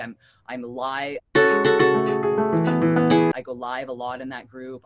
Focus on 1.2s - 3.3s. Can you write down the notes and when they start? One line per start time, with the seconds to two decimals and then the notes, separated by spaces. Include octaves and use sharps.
1.35 C#4 F#4 A4
1.51 G#3
1.65 G#3 F#4 A4
1.79 C#3 F#4 A4
1.94 A3
2.08 G#4
2.23 G#4
2.38 A3
2.53 E3
2.67 B3
2.82 E3
2.96 B3
3.10 E4 G#4